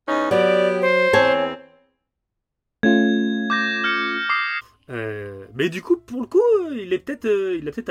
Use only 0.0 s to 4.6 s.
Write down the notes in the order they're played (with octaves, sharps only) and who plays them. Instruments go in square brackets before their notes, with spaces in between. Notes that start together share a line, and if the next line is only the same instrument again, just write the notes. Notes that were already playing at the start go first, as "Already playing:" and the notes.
[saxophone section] E2 C#4 D#4
[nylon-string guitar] F#3 [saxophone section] B3 G4 [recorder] D5
[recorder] C5
[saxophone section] E2 C4 [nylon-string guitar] C#5 G#5 A5
[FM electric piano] A3 C#4 F4 [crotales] G#6
[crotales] D6 G6 A#6
F6 G6 C#7
D6 D#6 C7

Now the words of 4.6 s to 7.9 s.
Euh, mais du coup, pour le coup, euh, il est peut-être, euh, il a peut-être